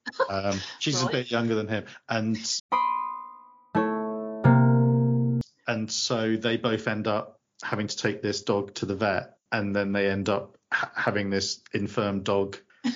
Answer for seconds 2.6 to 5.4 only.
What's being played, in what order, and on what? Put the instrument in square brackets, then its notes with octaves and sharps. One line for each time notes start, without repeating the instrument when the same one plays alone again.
[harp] B5 C6 D#6 D7
A3 E4 C#5
C3 A#3